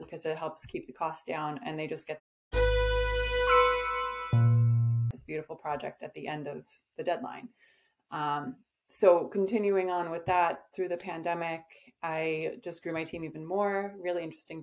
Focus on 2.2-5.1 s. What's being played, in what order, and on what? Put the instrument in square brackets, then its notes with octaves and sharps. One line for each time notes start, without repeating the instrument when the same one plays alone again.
[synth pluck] G#1 [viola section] B4
[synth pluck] C6 E6 C#7
A#2